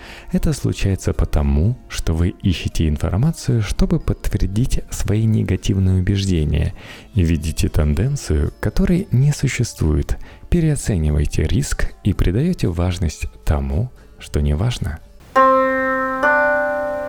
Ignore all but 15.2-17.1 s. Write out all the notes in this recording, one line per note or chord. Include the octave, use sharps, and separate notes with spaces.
C4
D4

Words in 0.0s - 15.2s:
Это случается потому, что вы ищете информацию, чтобы подтвердить свои негативные убеждения, и видите тенденцию, которой не существует, переоцениваете риск и придаете важность тому, что не важно.